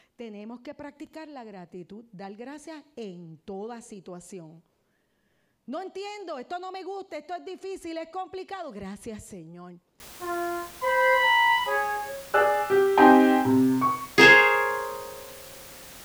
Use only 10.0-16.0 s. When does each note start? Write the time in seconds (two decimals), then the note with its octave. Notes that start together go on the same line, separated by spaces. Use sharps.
10.21 F4
10.82 C5 B5
11.22 A#5
11.66 G#4 C#5
12.34 G#4 D5 E6 F#6
12.70 G4
12.97 C4 D#4 G4 G5 G#5
13.45 C3
13.81 C#6
14.18 G#4 A#4 C5 C#5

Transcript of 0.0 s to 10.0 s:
Tenemos que practicar la gratitud, dar gracias en toda situación. No entiendo, esto no me gusta, esto es difícil, es complicado. Gracias Señor.